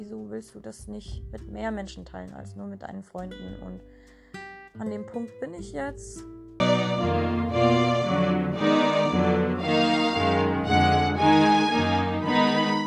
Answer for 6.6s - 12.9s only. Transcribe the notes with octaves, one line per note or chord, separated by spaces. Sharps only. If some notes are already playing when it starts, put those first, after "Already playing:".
Already playing: B2 F#3 B3 D#4 D5
F2 D#3 A#3 F4
B2 A#3 F4 D5
F2 D3 F#3
D#3 G#3 B3 D#4 D5
F2 D3 F#3 B3
D#3 A#3 D#4 F5
F#2 D#3 G#3
F2 D3 G#3 F#5
D#3 G#3 D#4 G#5
F#2 D#3 A#3 D#4
D#3 G#3 B3 D#4 B5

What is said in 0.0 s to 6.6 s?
Wieso willst du das nicht mit mehr Menschen teilen als nur mit deinen Freunden? Und an dem Punkt bin ich jetzt.